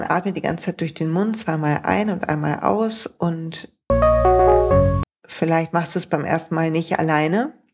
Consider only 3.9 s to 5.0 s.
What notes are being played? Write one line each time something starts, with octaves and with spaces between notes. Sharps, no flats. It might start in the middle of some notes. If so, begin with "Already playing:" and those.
Already playing: A#1 A#2 C#5
D#5
F#4
F#4
G#4
G#1 F#2 C#3 C#5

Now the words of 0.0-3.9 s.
atmet die ganze Zeit durch den Mund zweimal ein und einmal aus und